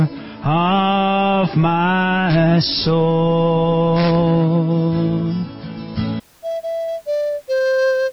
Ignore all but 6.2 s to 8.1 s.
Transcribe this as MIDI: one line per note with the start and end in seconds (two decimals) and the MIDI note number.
6.43 6.59 76
6.63 6.96 76
7.07 7.36 74
7.48 8.07 72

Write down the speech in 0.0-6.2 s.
of my soul